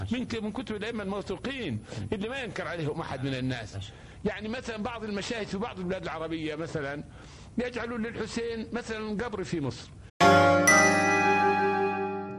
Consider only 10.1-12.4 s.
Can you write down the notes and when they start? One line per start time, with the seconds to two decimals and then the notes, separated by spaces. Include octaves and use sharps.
10.21 G2 F3 C#4 F4 C#5
10.67 G3 D#4 G4 G#5 B6